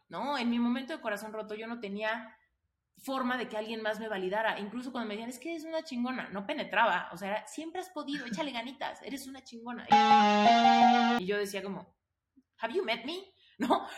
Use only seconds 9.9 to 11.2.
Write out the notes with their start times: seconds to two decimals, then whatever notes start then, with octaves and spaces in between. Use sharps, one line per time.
9.92 A3 G#5
10.11 G#5
10.19 G#3
10.45 A#3 F5
10.64 G5
10.81 F#5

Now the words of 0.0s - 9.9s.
¿No? En mi momento de corazón roto yo no tenía forma de que alguien más me validara. Incluso cuando me decían, es que eres una chingona, no penetraba. O sea, siempre has podido, échale ganitas, eres una chingona.